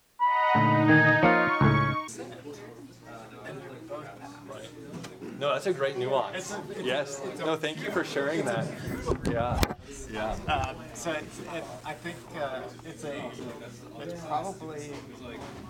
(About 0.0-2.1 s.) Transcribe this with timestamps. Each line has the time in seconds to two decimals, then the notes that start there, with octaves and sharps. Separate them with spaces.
0.21 D#5 F#5 A#5 B5
0.55 A#2 D3 A3 D#4
0.89 D#3 G#5
1.23 F3 A#3 F4 C#5 F5 C#6
1.61 C#2 A2 C#4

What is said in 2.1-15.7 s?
Right. No, that's a great nuance. Yes. No, thank you for sharing that. Yeah. Yeah. Um, so it's, it, I think uh, it's a, it's probably